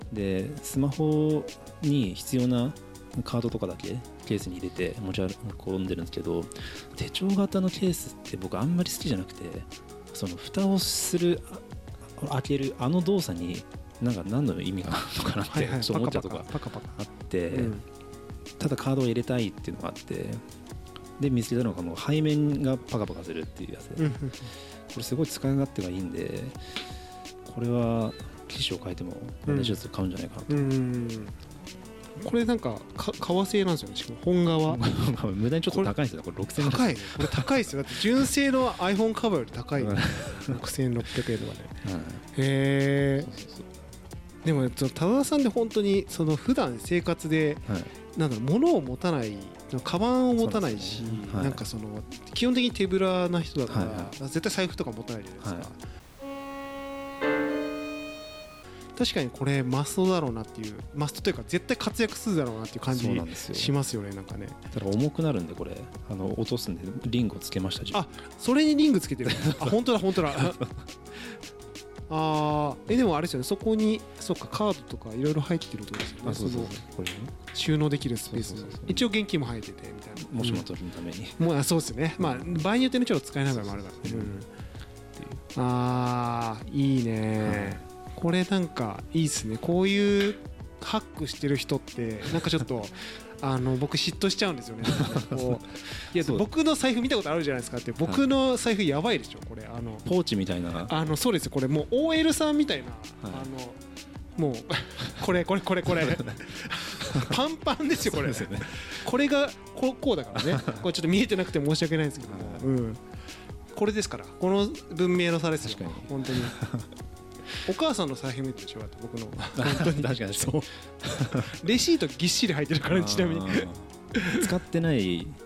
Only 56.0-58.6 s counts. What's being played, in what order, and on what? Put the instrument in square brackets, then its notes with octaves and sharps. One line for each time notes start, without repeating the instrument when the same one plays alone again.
[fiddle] C#4
[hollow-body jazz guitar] D4 A4 C5
[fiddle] D#5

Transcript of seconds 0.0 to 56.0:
でスマホに必要なカードとかだけケースに入れて持ち運んでるんですけど手帳型のケースって僕あんまり好きじゃなくてその蓋をするあ開けるあの動作になんか何の意味があるのかなってはいはいちょっと思っちゃうとパかカパカパカ。あって、うん。ただカードを入れたいっていうのがあってで見つけたのがこの背面がパカパカするっていうやつで、うん。これすごい使い勝手がいいんでこれは機種を変えても同じやつ買うんじゃないかなと、これなんかか革製なんですよね。しかも本革。無駄にちょっと高いんですよ。ねこれ6000円。高い。ねこれ高いですよ。だって純正の iPhone カバーより高い。よね うん6600円とかねはい。へえでもその多田さんで本当にその普段生活ではい。なんだろう物を持たないカバンを持たないし、ねはい。なんかその基本的に手ぶらな人だから、はいは絶対財布とか持たないじゃないですか、は